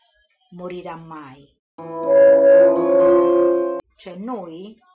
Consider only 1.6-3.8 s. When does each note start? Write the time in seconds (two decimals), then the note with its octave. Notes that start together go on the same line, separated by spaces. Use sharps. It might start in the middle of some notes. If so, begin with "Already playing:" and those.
1.78 E3
2.03 C#3
2.27 C#3
2.51 F3
2.76 F3 C#5
2.99 F3 C5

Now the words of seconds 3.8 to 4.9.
cioè noi,